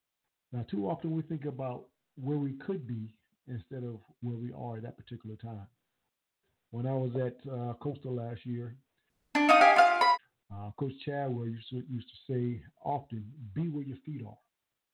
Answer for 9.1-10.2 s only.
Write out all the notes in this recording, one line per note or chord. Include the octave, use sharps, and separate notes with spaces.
D4
D#4 F5 D#6
G4 F5 G#5
F4 F5
B5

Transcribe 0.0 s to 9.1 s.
Now, too often we think about where we could be instead of where we are at that particular time. When I was at uh, Coastal last year,